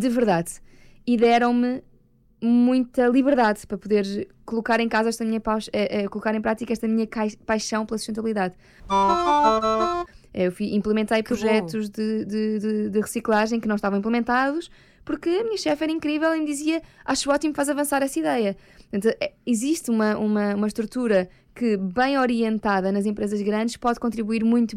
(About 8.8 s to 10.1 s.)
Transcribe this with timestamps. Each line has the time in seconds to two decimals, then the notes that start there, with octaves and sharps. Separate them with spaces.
8.90 G3 D6
9.08 F4 E6
9.18 C6
9.26 D4 D6
9.44 A3 E6
9.62 A3 E6
9.80 F4 E6